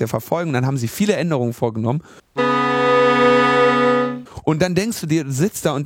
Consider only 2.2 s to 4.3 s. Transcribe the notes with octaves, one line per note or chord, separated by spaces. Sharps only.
C#3 B3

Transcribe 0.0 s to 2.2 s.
ja verfolgen, dann haben sie viele Änderungen vorgenommen